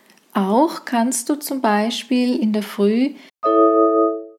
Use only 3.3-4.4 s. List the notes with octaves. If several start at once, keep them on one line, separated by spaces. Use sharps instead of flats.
E4 A4 C#5 E5 D#6